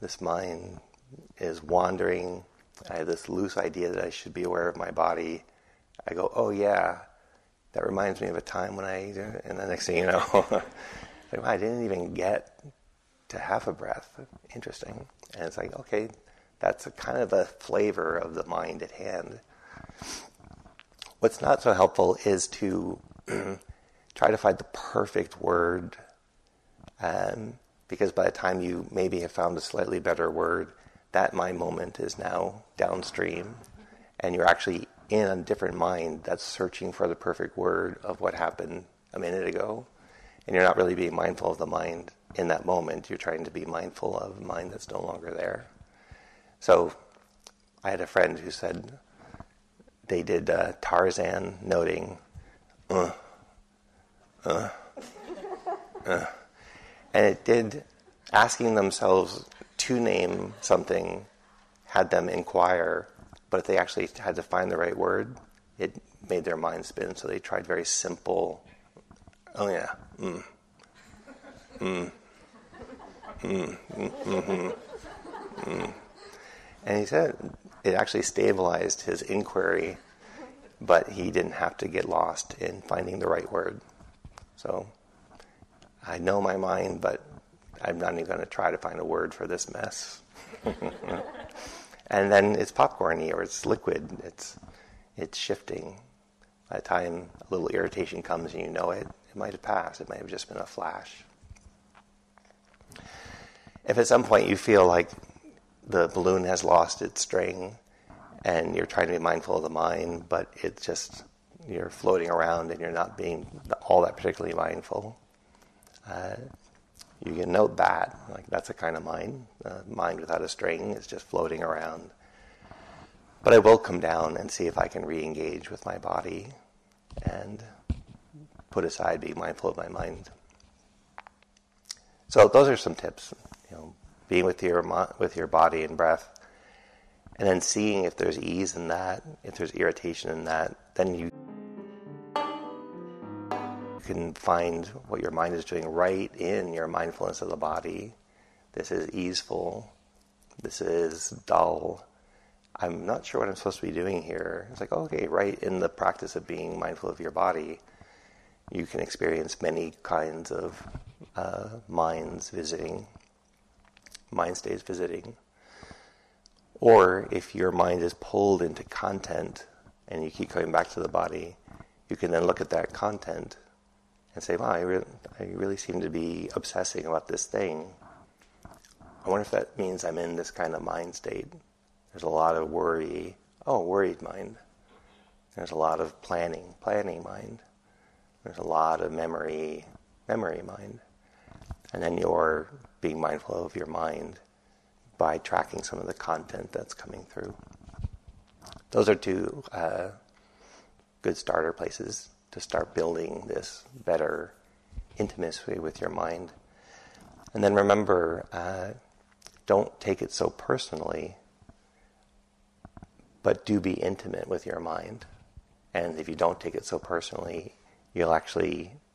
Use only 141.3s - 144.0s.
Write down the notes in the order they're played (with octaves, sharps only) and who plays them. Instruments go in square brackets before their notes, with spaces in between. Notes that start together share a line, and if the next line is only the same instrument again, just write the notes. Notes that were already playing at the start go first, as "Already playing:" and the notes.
Already playing: [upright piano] D3 F3 C4
G#3
G3
D3
[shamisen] D4 [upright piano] D#4
[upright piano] B3
F3
G#2
[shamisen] B3 [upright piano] D4
[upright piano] B3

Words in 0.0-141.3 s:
This mind is wandering. I have this loose idea that I should be aware of my body. I go, oh yeah, that reminds me of a time when I, and the next thing you know, I didn't even get to half a breath. Interesting. And it's like, okay, that's a kind of a flavor of the mind at hand. What's not so helpful is to try to find the perfect word, um, because by the time you maybe have found a slightly better word, that mind moment is now downstream, and you're actually in a different mind that's searching for the perfect word of what happened a minute ago, and you're not really being mindful of the mind in that moment. You're trying to be mindful of a mind that's no longer there. So, I had a friend who said they did uh, Tarzan noting, uh, uh, uh, and it did asking themselves to name something had them inquire, but if they actually had to find the right word, it made their mind spin. So they tried very simple. Oh yeah, mm, mm, mm, mm, mm-hmm, mm. And he said it actually stabilized his inquiry, but he didn't have to get lost in finding the right word. So I know my mind, but I'm not even going to try to find a word for this mess. and then it's popcorny or it's liquid. It's it's shifting. By the time a little irritation comes and you know it, it might have passed. It might have just been a flash. If at some point you feel like the balloon has lost its string and you're trying to be mindful of the mind, but it's just you're floating around and you're not being all that particularly mindful. Uh, you can note that, like that's a kind of mind. Uh, mind without a string is just floating around. But I will come down and see if I can re-engage with my body and put aside being mindful of my mind. So those are some tips. You know, being with your with your body and breath, and then seeing if there's ease in that, if there's irritation in that, then you